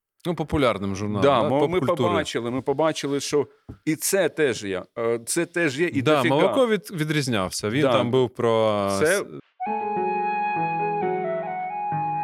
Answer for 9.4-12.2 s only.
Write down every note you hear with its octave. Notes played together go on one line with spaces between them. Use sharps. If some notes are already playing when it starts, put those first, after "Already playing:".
F#5
A3 G#5
G#3
F#3
E3
G#3
F#3 F#5
E5
G#5
F#5
G#5
D#3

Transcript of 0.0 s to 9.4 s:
Ну, популярним журналом. да, да, ми поп-культури. побачили, ми побачили, що і це теж є. Е, Це теж є і да, дофіга. молоко від, відрізнявся. Він Да. там був про Це- с-